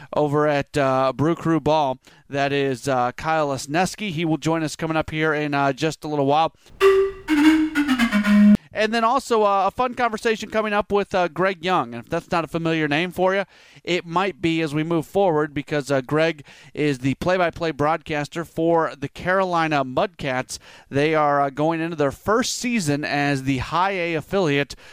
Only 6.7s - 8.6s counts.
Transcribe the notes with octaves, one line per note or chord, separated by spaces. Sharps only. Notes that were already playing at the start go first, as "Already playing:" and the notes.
G4
D#4
D4
D#4
D4
C4
A#3
G#3
G#3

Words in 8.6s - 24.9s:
And then also uh, a fun conversation coming up with uh, Greg Young. And if that's not a familiar name for you, it might be as we move forward because uh, Greg is the play by play broadcaster for the Carolina Mudcats. They are uh, going into their first season as the high A affiliate